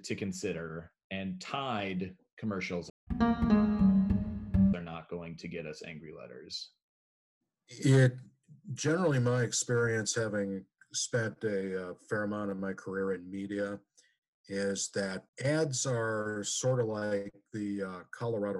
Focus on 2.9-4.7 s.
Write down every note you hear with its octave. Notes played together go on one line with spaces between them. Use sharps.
B3
A#3
A3
G#3
G3
G#3
G3